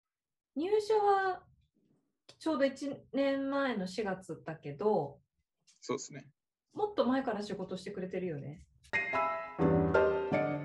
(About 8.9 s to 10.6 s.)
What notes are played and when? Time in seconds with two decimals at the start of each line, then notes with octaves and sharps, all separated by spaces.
8.93 A#6 C7 D#7
9.13 E5 G#5 B5 E6
9.59 E2 G2 B3 C#4 D4
9.94 G4 C5 D#5 A5 F6
10.31 D3 D4 D5 D#5 C#7